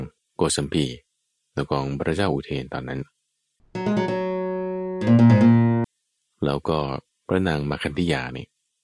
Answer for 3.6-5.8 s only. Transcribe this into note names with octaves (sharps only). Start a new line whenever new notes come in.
F#3
G#3
F#3
F#3
G#2
A#2
A#2
G#2
A#2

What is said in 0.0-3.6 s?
โกสัมพีแล้วของพระเจ้าอุเทนตอนนั้น